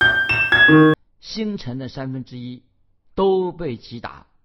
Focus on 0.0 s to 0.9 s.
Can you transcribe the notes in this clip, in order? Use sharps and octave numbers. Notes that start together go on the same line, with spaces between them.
G6
E7
G#6
D#3